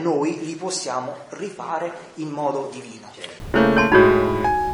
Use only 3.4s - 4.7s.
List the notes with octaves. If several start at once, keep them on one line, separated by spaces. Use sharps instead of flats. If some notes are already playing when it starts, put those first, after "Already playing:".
C#3 A3 A#3 E4 C5 C#5
C#5 A5 C6
A2 G#3 D#4 F#4 C#5 B5
G#5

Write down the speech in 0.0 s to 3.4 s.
noi li possiamo rifare in modo divino.